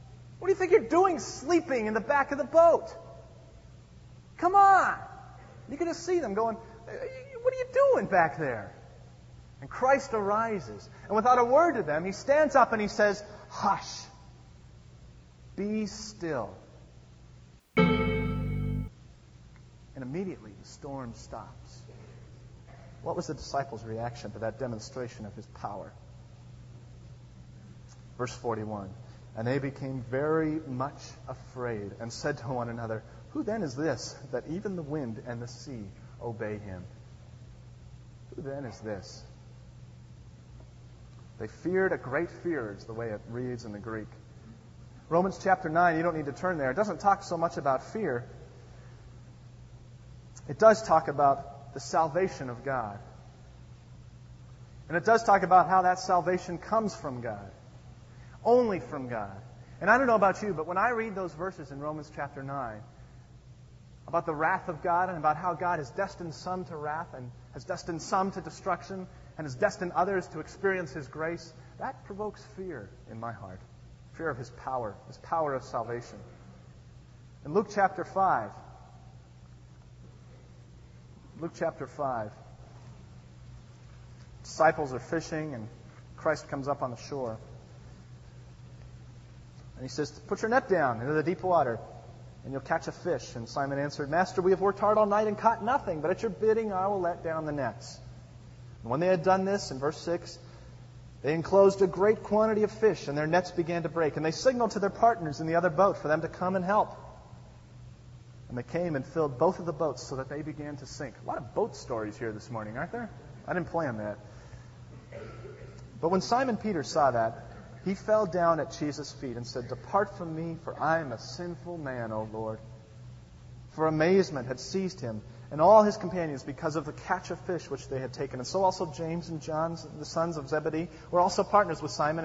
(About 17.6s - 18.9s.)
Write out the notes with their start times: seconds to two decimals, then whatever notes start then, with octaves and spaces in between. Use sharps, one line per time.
17.77 G1 F3 B3 A4 C#7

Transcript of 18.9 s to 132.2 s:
And immediately the storm stops. What was the disciples' reaction to that demonstration of his power? Verse 41. And they became very much afraid and said to one another, Who then is this that even the wind and the sea obey him? Who then is this? They feared a great fear, is the way it reads in the Greek. Romans chapter 9, you don't need to turn there. It doesn't talk so much about fear. It does talk about the salvation of God. And it does talk about how that salvation comes from God. Only from God. And I don't know about you, but when I read those verses in Romans chapter 9, about the wrath of God and about how God has destined some to wrath and has destined some to destruction and has destined others to experience His grace, that provokes fear in my heart. Fear of His power, His power of salvation. In Luke chapter 5, Luke chapter 5, disciples are fishing and Christ comes up on the shore. And he says, Put your net down into the deep water, and you'll catch a fish. And Simon answered, Master, we have worked hard all night and caught nothing, but at your bidding I will let down the nets. And when they had done this, in verse 6, they enclosed a great quantity of fish, and their nets began to break. And they signaled to their partners in the other boat for them to come and help. And they came and filled both of the boats so that they began to sink. A lot of boat stories here this morning, aren't there? I didn't plan that. But when Simon Peter saw that, he fell down at Jesus' feet and said, Depart from me, for I am a sinful man, O Lord. For amazement had seized him and all his companions because of the catch of fish which they had taken. And so also James and John, the sons of Zebedee, were also partners with Simon.